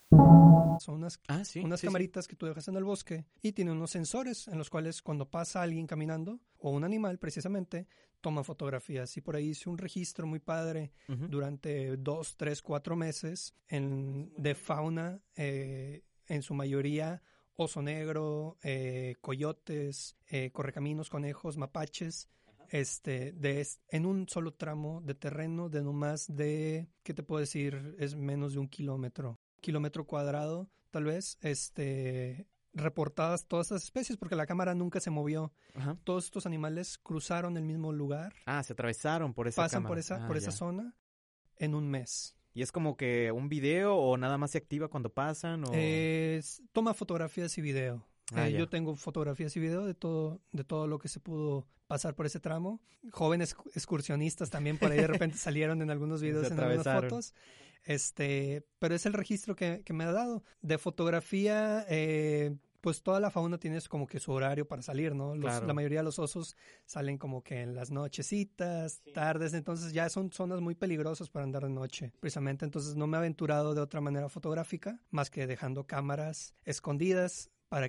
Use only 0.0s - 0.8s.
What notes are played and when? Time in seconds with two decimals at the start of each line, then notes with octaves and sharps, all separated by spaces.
0.12 D#3
0.19 C#4
0.25 E3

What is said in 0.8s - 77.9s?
Son unas, Ah, sí. unas sí, sí. camaritas que tú dejas en el bosque y tienen unos sensores en los cuales cuando pasa alguien caminando o un animal precisamente toma fotografías. Y por ahí hice un registro muy padre durante dos, tres, cuatro meses en, de fauna, eh, en su mayoría oso negro, eh, coyotes, eh, correcaminos, conejos, mapaches, este, de, en un solo tramo de terreno de no más de, ¿qué te puedo decir? Es menos de un kilómetro, kilómetro cuadrado, tal vez, este, reportadas todas estas especies porque la cámara nunca se movió. Ajá. Todos estos animales cruzaron el mismo lugar, Ah, se atravesaron por esa pasan cámara. por esa, Ah, por esa zona en un mes. ¿Y es como que un video o nada más se activa cuando pasan? O... Toma fotografías y video. Ah, Eh, yo tengo fotografías y video de todo, de todo lo que se pudo pasar por ese tramo. Jóvenes excursionistas también por ahí de repente salieron en algunos videos, en algunas fotos. Este, pero es el registro que, que me ha dado. De fotografía, eh, pues toda la fauna tiene como que su horario para salir, ¿no? Los- Claro. La mayoría de los osos salen como que en las nochecitas, tardes, entonces ya son zonas muy peligrosas para andar de noche, precisamente. Entonces no me he aventurado de otra manera fotográfica, más que dejando cámaras escondidas para